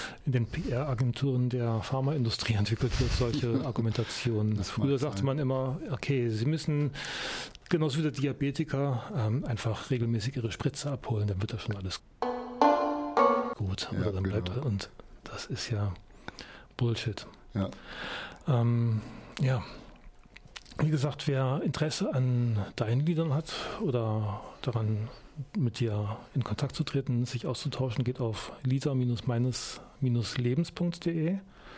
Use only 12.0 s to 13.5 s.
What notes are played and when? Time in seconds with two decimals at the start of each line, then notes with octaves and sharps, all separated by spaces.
12.22 B3
12.61 D4 F4
13.17 A#3 B3 C#5